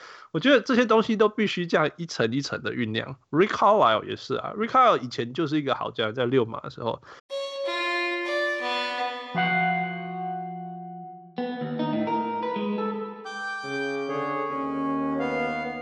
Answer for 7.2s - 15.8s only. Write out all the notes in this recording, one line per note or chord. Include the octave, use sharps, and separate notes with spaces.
C#5
F4
D5
B3
F3 F#4 F5 F#5
B3
D#2
D#4
A2
A#4
B4
G#3
A4
G5 D6 G6
C#3
D3 G#4 C#5
D#2 C#4
B3 F5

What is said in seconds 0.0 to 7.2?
我觉得这些东西都必须这样一层一层的酝酿。Rick Carlisle 也是啊，Rick Carlisle 以前就是一个好教练，在六马的时候，